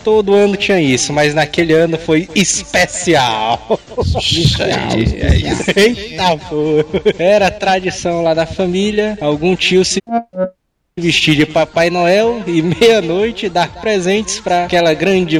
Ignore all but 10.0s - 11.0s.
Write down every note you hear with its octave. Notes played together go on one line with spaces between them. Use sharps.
A#3
F#3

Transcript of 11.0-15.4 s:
vestir de Papai Noel e meia-noite dar presentes para aquela grande